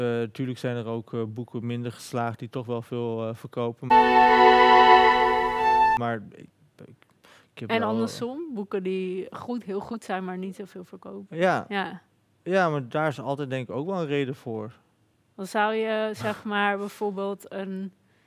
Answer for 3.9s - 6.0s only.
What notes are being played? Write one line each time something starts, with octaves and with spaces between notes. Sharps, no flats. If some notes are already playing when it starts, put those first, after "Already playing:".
Already playing: B3 F#4 A4 A5
B5
A5